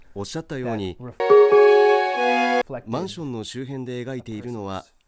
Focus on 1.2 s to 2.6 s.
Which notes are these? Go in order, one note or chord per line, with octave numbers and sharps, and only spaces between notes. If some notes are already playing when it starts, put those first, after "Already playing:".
Already playing: F#4 A#4 C#5
G#4
F#4 G#4 C#5 G#5
B3 F#4 B4 F5 G#5